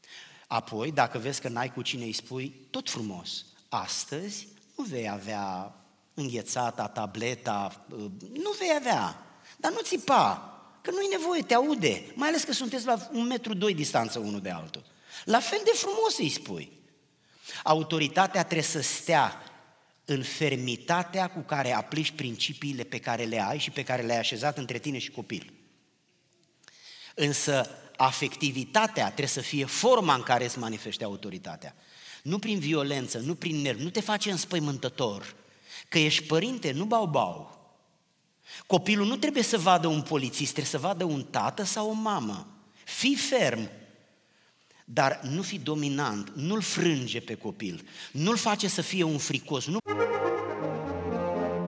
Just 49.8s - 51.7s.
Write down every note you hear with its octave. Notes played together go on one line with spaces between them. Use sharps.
G#2 G#4
A#4
D#3 G#4
F4
G#2 G#4
D#4
D#3 C#4
A#3
F2 C#4
F3 A#3
F2 G#3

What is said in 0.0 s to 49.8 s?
Apoi, dacă vezi că n-ai cu cine îi spui, tot frumos. Astăzi nu vei avea înghețata, tableta, uh, nu vei avea. Dar nu țipa, că nu-i nevoie, te aude. Mai ales că sunteți la un metru doi distanță unul de altul. La fel de frumos îi spui. Autoritatea trebuie să stea în fermitatea cu care aplici principiile pe care le ai și pe care le-ai așezat între tine și copil. Însă afectivitatea trebuie să fie forma în care îți manifeste autoritatea. Nu prin violență, nu prin nerv, nu te face înspăimântător. Că ești părinte, nu bau-bau. Copilul nu trebuie să vadă un polițist, trebuie să vadă un tată sau o mamă. Fii ferm, dar nu fi dominant, nu-l frânge pe copil, nu-l face să fie un fricos, nu